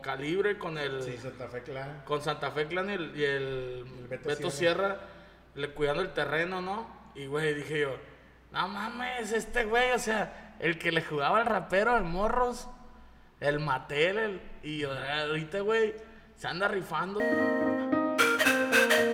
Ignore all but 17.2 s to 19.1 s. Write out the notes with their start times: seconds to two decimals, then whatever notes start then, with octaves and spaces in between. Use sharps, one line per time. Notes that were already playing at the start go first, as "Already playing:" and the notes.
Already playing: A#3 C4 D#5
17.32 D#4
17.40 C4
17.61 D#4
17.66 C4
17.92 D#4
18.19 D#4 A#4
18.39 D#5
18.45 C4 C5
18.72 A#3 C5
18.90 D#5
18.98 A#3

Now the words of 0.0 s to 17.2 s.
Calibre, con el. Sí, Santa Fe Clan. Con Santa Fe Clan y el, y el El Beto Beto, Sierra. Sierra. le cuidando el terreno, ¿no? Y güey, dije yo, no mames, este güey, o sea, el que le jugaba al rapero, al morros, el Matel, el- y ahorita, güey, se anda rifando,